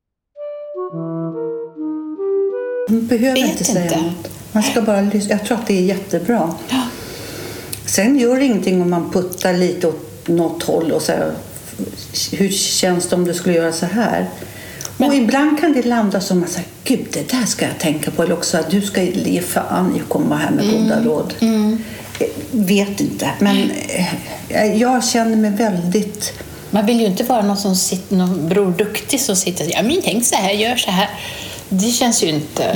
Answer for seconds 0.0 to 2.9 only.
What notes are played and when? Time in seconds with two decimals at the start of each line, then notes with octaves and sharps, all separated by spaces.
0.37 D5
0.75 F#4
0.92 E3
1.33 A#4
1.77 D#4
2.17 G4
2.51 B4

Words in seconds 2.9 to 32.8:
Man behöver vet inte säga något. Man ska bara lyssna. Jag tror att det är jättebra. Ja. Sen gör det ingenting om man puttar lite åt något håll och så här, hur känns det om du skulle göra så här? Och ibland kan det landa som att säga, gud det där ska jag tänka på. Eller också att du ska ge fan i att komma här med goda råd. Eh, Vet inte, men eh, jag känner mig väldigt... Man vill ju inte vara någon, som sitter, någon bror duktig som sitter och säger ja, men tänk så här, gör så här. Det känns ju inte...